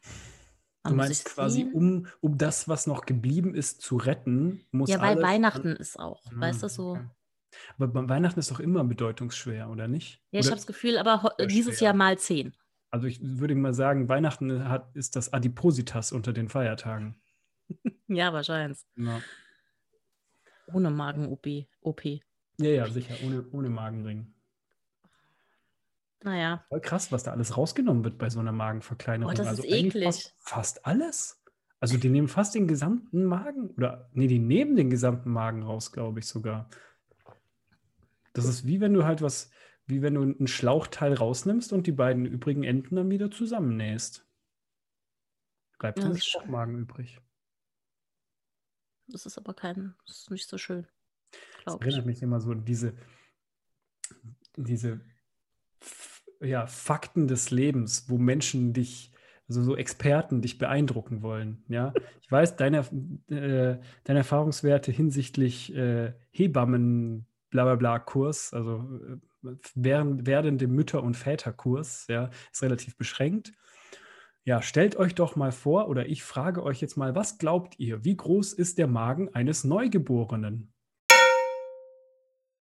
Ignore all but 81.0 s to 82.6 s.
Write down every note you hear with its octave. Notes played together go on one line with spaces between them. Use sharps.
C5 A#5 F6 A#6 C#7 D7